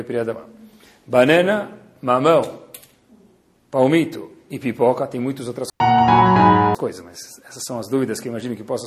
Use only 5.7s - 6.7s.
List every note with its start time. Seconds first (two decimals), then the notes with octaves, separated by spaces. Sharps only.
5.80 A#2 F#5 A#5
5.98 A#5
6.08 F#3 G#5 B5
6.26 A#5
6.35 G#2 G#5 B5